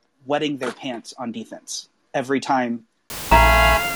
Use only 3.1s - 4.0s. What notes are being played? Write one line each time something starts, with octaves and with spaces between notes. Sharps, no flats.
A#1 A3 F5 G#5 A#5 B5